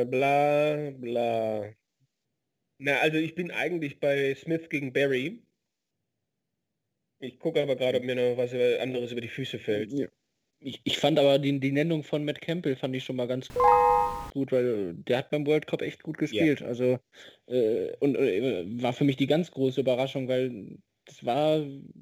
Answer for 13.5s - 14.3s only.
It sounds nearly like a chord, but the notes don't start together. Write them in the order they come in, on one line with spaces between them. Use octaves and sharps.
B4 C6 G#5 A#5 D#6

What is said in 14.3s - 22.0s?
gut, weil der hat beim World Cup echt gut gespielt. Ja. Also äh, und äh, war für mich die ganz große Überraschung, weil das war,